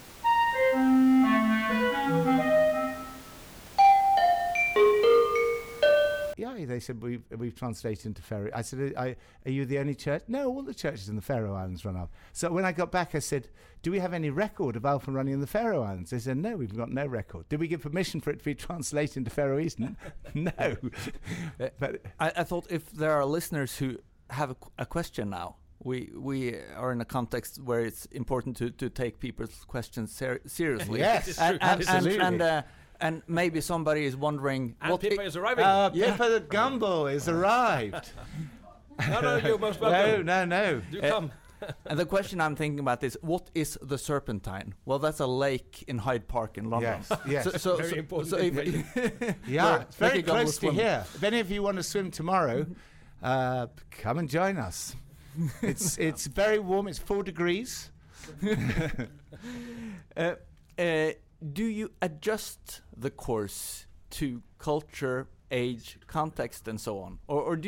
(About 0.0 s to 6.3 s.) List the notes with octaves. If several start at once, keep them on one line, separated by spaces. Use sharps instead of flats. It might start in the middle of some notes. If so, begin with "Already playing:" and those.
A#5
C5
C4
A3
A3
B4
C#4
E3
C4
D#5
C4
G5
F5
D7
G#4
A#4
C#7
D5